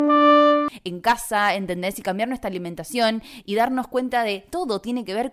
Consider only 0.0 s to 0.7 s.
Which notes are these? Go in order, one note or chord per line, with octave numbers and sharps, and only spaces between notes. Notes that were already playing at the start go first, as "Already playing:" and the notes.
Already playing: D4
D5